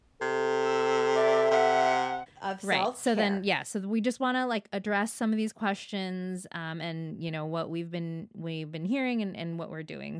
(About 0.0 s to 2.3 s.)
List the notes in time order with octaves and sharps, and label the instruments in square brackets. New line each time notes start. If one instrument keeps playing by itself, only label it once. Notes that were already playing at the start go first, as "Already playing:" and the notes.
[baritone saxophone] C3 [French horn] A4
[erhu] E6
[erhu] D5 [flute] E5
[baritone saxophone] C3 [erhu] F#5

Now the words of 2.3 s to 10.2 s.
of Right. self So then, yeah. So we just want to like address some of these questions, um, and you know what we've been we've been hearing and, and what we're doing.